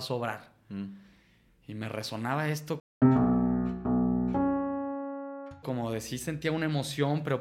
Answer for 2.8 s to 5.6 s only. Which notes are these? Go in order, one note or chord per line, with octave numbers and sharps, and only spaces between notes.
C3
B1
B1
C#4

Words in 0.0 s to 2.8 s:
sobrar. Mm. Y me resonaba esto